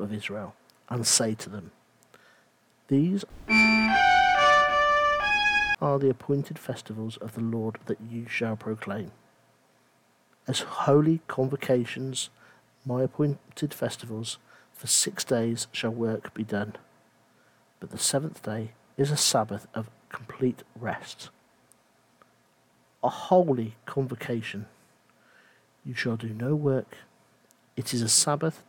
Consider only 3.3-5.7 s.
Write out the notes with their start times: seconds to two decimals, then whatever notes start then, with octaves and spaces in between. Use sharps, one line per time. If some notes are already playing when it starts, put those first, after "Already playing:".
3.49 A3 D7
3.91 F#5 G5
4.37 D5 F#5
4.70 D5
5.22 G#5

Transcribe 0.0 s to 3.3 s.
of Israel, and say to them, these